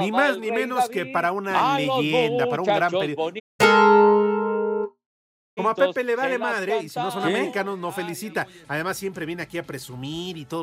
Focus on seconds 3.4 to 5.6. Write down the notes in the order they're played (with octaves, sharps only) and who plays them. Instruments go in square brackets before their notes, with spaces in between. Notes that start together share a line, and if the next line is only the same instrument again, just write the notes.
[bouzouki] G#3 A4 A#4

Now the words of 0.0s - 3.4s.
Ni más ni menos que para una leyenda, para un gran periodista.